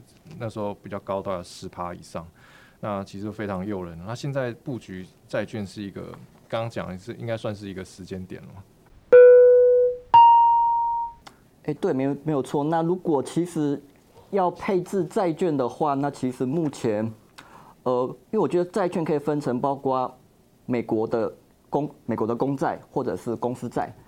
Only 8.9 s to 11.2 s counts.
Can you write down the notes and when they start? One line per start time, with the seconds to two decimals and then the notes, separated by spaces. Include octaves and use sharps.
9.13 B4
10.14 A#5